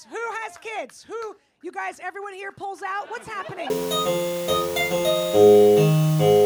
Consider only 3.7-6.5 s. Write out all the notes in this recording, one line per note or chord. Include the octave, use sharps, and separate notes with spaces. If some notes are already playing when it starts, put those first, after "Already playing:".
Already playing: F2
D#5
F3
F2 D#5
F5
F3
D#5
G#2
D#3
G#2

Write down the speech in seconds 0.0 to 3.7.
Who has kids? Who, you guys, everyone here pulls out? What's happening?